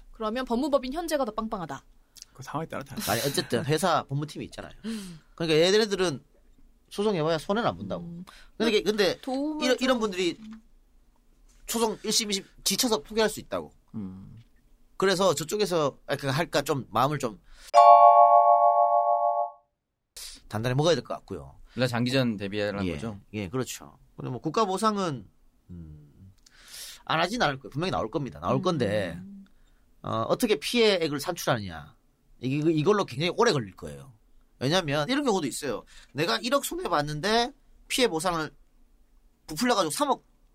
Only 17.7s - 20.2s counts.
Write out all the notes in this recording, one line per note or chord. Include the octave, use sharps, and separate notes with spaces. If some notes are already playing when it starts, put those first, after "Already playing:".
D5 F5 G#5 A5 C#6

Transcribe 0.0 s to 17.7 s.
그러면 법무법인 현재가 더 빵빵하다. 그 상황에 따라 다르죠. 아니 어쨌든 회사 법무팀이 있잖아요. 그러니까 얘네들은 소송해봐야 손해는 안 본다고. 근데, 이게- 근데 도움을 이런, 좀- 이런 분들이 초성 1심, 2심 지쳐서 포기할 수 있다고. 음. 그래서 저쪽에서 아, 그 할까 좀 마음을 좀